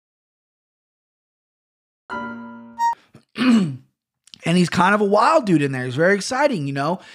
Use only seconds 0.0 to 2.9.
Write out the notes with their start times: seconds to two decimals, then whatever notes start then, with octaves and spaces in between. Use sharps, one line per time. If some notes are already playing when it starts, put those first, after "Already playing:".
2.10 A#2 B5 F6
2.79 A#5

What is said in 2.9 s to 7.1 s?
and he's kind of a wild dude in there. He's very exciting, you know.